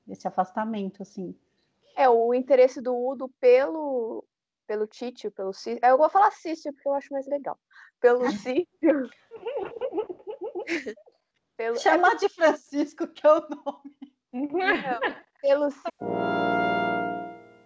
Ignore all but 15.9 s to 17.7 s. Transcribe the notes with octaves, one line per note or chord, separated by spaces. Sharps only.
A#1 G2 G3 E4 A#4 F5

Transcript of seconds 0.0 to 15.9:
Esse afastamento, assim. É, o interesse do Udo pelo, pelo Títio, pelo Cício. Eu vou falar Cício porque eu acho mais legal. Pelo Cício. pelo... Chamar de Francisco, que é o nome. Não, pelo Cício.